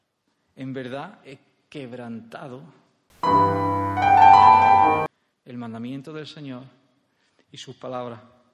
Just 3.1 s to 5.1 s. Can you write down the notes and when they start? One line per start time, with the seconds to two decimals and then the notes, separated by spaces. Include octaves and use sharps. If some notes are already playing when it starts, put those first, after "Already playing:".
3.23 G2 E3 B5
3.97 F#5
4.02 G5
4.17 A5
4.22 G5
4.33 B5
4.42 A5
4.62 G5
4.82 D#3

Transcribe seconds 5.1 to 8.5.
el mandamiento del Señor y sus palabras.